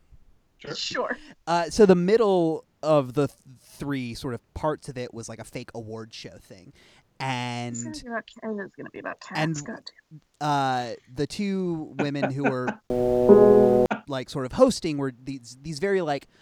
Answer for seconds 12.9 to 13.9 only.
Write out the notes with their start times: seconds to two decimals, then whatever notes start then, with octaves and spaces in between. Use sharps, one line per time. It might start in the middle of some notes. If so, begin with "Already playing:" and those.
Already playing: B2
13.29 G#3